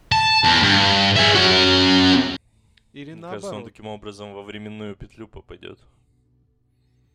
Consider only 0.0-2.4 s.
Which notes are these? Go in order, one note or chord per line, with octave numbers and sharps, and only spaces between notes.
A5
E2
G2
G#4 E5
C#4 F#4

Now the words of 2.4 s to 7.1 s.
Или Мне наоборот. кажется, он таким образом во временную петлю попадет.